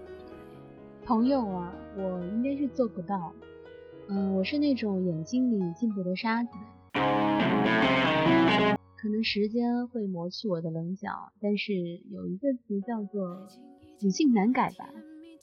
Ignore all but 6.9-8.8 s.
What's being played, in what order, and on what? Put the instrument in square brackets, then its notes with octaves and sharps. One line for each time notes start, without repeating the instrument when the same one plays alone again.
[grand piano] C#2 [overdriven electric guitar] G#2
[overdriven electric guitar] A2 [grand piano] C3 F#3
[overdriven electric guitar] G#2
A2
[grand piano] C#2 [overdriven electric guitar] C3
[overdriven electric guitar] D#3
[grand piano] C3 F#3 [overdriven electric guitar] E3
[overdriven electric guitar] G#3
G#3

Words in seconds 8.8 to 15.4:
可能时间会磨去我的棱角，但是有一个词叫做死性难改吧，